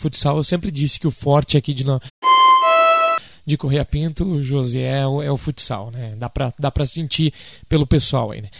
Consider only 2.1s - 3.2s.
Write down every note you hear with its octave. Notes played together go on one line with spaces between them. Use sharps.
C6
E5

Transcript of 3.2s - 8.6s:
de Correia Pinto, José, é o, é o futsal, né? Dá pra, dá pra sentir pelo pessoal aí, né?